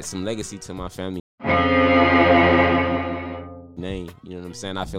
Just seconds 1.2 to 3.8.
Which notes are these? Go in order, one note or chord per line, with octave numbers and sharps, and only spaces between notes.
F2 C#3 F3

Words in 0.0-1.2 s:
some legacy to my family